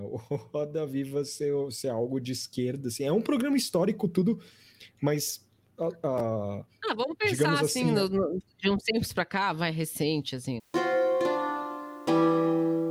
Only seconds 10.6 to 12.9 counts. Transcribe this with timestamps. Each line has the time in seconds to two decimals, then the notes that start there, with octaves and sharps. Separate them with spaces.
10.74 F4 F#4 C5 G5
11.21 D4 F4
12.07 E3 G3 G4 G#5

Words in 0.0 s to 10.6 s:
O Roda Viva ser, ser algo de esquerda, assim. É um programa histórico, tudo, mas ah, vamos pensar assim, assim no, no, de uns tempos para cá, vai recente, assim,